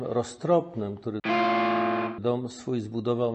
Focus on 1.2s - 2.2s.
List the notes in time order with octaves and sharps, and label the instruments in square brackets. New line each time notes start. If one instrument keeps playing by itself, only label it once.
[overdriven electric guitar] A2 F4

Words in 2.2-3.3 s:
dom swój zbudował